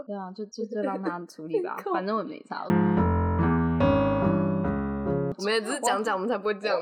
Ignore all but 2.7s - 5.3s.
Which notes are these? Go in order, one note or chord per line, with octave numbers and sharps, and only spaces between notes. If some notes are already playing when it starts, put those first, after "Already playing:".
Already playing: G#2 F3
F1
E2 E3
G#1 C#4
G2 E3
C#2
C#3 F3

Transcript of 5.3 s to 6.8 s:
我们也只是讲讲，我们才不会这样。